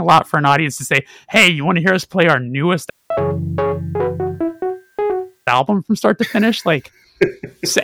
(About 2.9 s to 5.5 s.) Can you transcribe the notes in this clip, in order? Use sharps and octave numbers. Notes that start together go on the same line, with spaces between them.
E5
F#2 C#3 E3 G#4 C#5
G#4 C#5
G#4
F#4 B4
F#4
E4
F#4
G#4
F#4